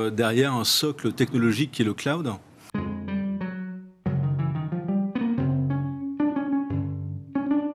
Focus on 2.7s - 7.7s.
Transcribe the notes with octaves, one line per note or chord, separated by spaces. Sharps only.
F2 D3 G#3
G3
F#3
F#2 C#3 F#3
D#3
E3
D#3
F3
G3
B3
A#3
F#2 C#3 C4
C#4
D4
C#4
C#4
G2 D3
C#4
D4